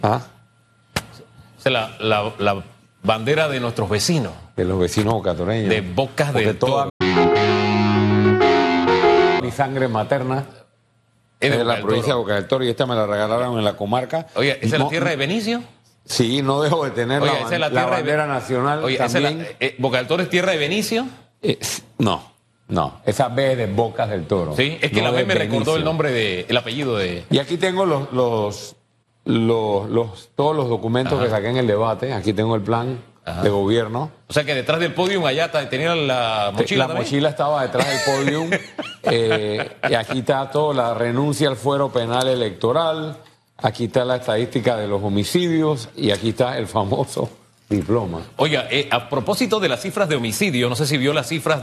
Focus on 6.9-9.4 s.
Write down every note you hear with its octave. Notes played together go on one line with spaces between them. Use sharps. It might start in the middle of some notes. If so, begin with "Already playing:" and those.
F#2 F#4
F2 F4 G#4
F4 G#4
G#2
F#4
F4
F#4
F#4
F#4
F#2 F4 G#4
F2
F2 F#4 A#4
F4 G#4
F#4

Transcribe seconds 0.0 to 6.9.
Ah, Esa es la, la- la bandera de nuestros vecinos. de los vecinos bocatoreños. De Bocas Porque del toda Toro.